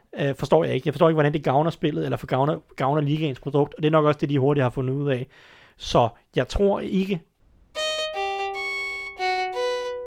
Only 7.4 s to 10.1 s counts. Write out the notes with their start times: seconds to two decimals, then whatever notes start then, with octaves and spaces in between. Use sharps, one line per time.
7.76 D#5
8.14 G4
8.55 C#6
9.18 F#4
9.54 B4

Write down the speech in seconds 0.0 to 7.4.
øh, forstår jeg ikke. Jeg forstår ikke, hvordan det gavner spillet, eller for gavner, gavner ligaens produkt, og det er nok også det, de hurtigt har fundet ud af. Så jeg tror ikke,